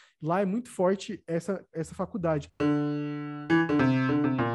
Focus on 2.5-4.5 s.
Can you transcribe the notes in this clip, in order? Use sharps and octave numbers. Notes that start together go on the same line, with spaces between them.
D3
E3
D3
C3
D3
C3
A#2